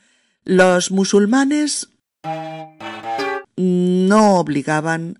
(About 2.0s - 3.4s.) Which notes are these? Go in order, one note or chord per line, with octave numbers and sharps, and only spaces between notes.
D#3
G#2
A2
C#4 G4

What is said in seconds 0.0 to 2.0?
Los musulmanes